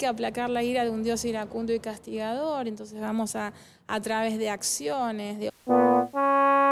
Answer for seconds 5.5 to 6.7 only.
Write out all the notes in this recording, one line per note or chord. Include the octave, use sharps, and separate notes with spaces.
A#2 B3
C#4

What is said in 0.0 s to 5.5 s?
que aplacar la ira de un Dios iracundo y castigador. Entonces vamos a, a través de acciones, de